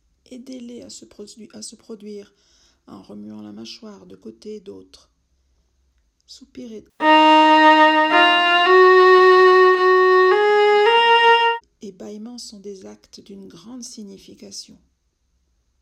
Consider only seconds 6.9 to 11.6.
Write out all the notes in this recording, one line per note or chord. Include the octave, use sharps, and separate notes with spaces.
D#4
F4
F#4
F#4
G#4
A#4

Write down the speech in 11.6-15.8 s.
et bâillements sont des actes d'une grande signification.